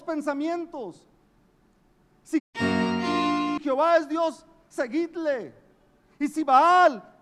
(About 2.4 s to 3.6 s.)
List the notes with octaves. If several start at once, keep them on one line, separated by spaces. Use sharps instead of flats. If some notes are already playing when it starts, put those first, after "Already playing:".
F#2 A#3 A#4
D4 F4